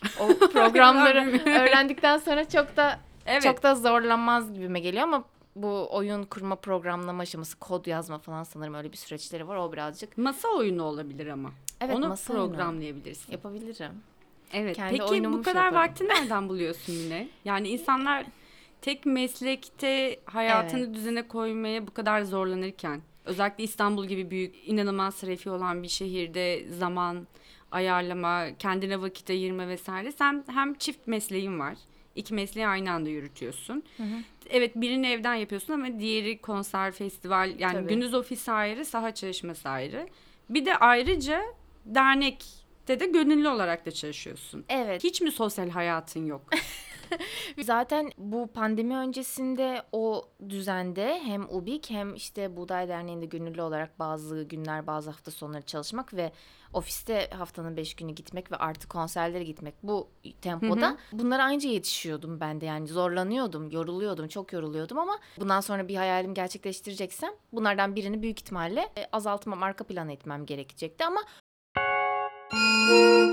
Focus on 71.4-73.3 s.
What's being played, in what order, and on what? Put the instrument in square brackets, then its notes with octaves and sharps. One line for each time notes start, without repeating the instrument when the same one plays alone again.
[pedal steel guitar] G#4 C#5 F#5
[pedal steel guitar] A3 [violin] F6 D#7
[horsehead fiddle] F4 [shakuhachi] A#4